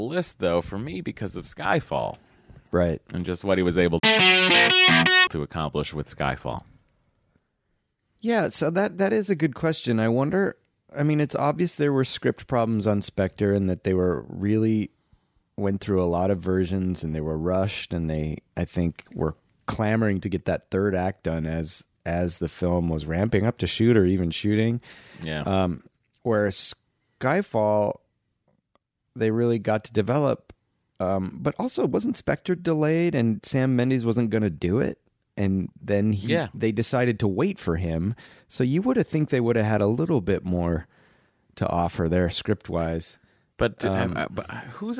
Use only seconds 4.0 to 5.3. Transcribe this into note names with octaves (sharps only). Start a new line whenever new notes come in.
A3
F#3
F3 A#3
F#4
E2
F#4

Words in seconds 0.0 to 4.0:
list, though, for me because of Skyfall Right. and just what he was able